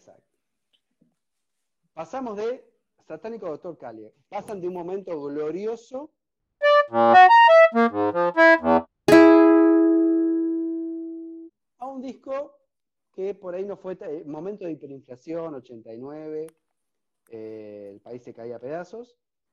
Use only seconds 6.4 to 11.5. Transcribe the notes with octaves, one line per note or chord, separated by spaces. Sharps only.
D5
A#2
F#4
A#5
E5
A#3
G#2
F3
E4
E2
E4 G#4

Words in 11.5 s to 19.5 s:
a un disco que por ahí no fue eh, momento de hiperinflación, 89, eh, el país se caía a pedazos.